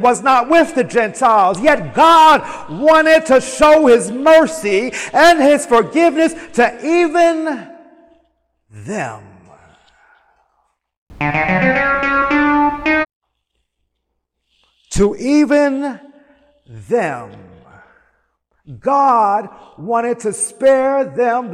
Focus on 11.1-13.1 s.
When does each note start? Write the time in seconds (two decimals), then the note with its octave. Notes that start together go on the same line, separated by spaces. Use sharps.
11.21 D3
11.34 D#3
11.48 F#3
11.62 C4
11.75 C#4
12.03 C#4
12.30 D4
12.86 D#4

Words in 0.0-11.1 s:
was not with the Gentiles. Yet God wanted to show his mercy and his forgiveness to even them.